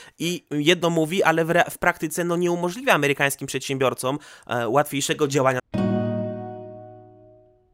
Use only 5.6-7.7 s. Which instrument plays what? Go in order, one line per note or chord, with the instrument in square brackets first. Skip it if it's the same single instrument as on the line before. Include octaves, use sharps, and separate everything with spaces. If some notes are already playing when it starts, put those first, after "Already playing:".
[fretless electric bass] A2 G3 A#3 [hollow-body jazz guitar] D#4 F#4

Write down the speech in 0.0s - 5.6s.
i jedno mówi, ale w, w praktyce no, nie umożliwia amerykańskim przedsiębiorcom e, łatwiejszego działania